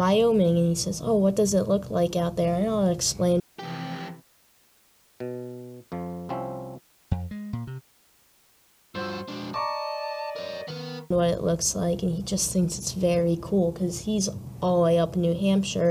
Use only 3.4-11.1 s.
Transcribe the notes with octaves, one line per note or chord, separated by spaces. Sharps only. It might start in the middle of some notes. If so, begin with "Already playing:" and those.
F2 C3 E3 G4
B2
F2 F3
C2 F3 C4 C#4 E5
F2
G#3
A#2
C3
G2 F4 F#4 C5 E6
B2 F3 G#3 D4
D5 D#5 A5 A#5 C#6 D6
A#4 C#5
D#3 B3 B4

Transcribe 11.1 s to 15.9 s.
what it looks like, and he just thinks it's very cool because he's all the way up in New Hampshire